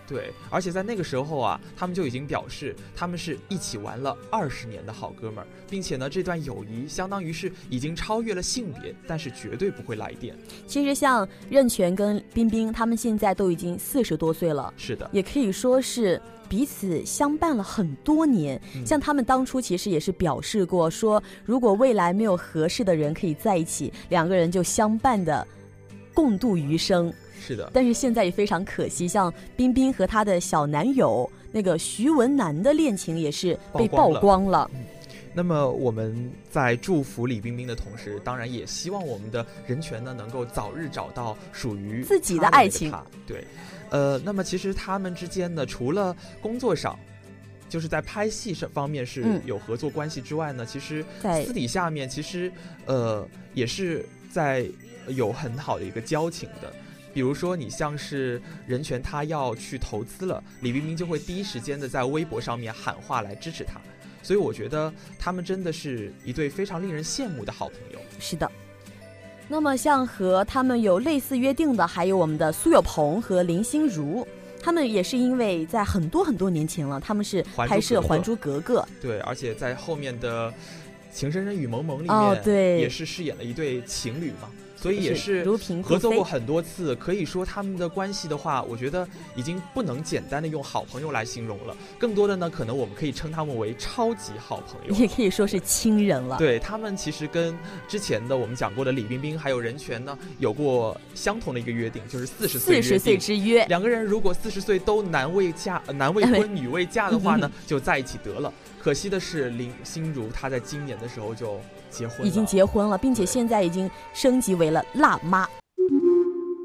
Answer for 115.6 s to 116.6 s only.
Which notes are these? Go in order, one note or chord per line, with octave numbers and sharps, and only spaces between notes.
F#4
C#4
F4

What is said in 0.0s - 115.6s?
对，而且在那个时候啊，他们就已经表示他们是一起玩了二十年的好哥们儿，并且呢，这段友谊相当于是已经超越了性别，但是绝对不会来电。其实像任泉跟冰冰，他们现在都已经四十多岁了，是的，也可以说是。彼此相伴了很多年，像他们当初其实也是表示过，说如果未来没有合适的人可以在一起，两个人就相伴的共度余生。是的，但是现在也非常可惜，像冰冰和她的小男友那个徐文楠的恋情也是被曝光了。那么我们在祝福李冰冰的同时，当然也希望我们的人权呢能够早日找到属于自己的爱情。对。呃，那么其实他们之间呢，除了工作上，就是在拍戏上方面是有合作关系之外呢，其实私底下面其实呃也是在有很好的一个交情的。比如说，你像是任泉他要去投资了，李冰冰就会第一时间的在微博上面喊话来支持他。所以我觉得他们真的是一对非常令人羡慕的好朋友。是的。那么，像和他们有类似约定的，还有我们的苏有朋和林心如，他们也是因为在很多很多年前了，他们是拍摄《还珠格格》，对，而且在后面的《情深深雨蒙蒙》里面，对，也是饰演了一对情侣嘛。所以也是合作过很多次，可以说他们的关系的话，我觉得已经不能简单的用好朋友来形容了，更多的呢，可能我们可以称他们为超级好朋友，也可以说是亲人了。对他们其实跟之前的我们讲过的李冰冰还有任泉呢，有过相同的一个约定，就是四十岁四十岁之约，两个人如果四十岁都男未嫁男未 婚女未嫁的话呢， 就在一起得了。可惜的是，林心如她在今年的时候就结婚，已经结婚了，并且现在已经升级为了辣妈。